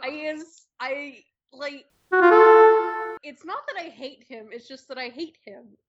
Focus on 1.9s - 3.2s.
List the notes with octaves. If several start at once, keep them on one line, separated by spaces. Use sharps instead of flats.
F#4
F4
A4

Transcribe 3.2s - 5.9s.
It's not that I hate him. It's just that I hate him.